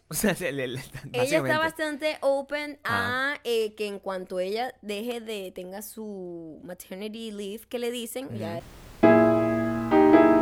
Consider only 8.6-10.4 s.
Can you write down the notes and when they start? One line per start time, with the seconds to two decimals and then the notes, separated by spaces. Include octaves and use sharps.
9.03 A#2 E4 G#4
9.91 D#4 G4
10.13 E4 G#4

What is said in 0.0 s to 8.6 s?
O sea, le- le- le- Ella está bastante open a Ah. eh, que en cuanto ella deje de, tenga su maternity leave, que le dicen, ya